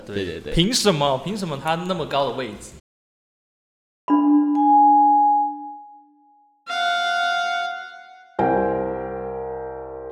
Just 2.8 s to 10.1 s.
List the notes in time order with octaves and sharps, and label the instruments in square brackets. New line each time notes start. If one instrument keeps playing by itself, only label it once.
[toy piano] D4 B5
[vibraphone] G#5
[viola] F5 F#5
[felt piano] C2 A#4 C5 G5 G#5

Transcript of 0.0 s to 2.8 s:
对对对，凭什么？凭什么他那么高的位置？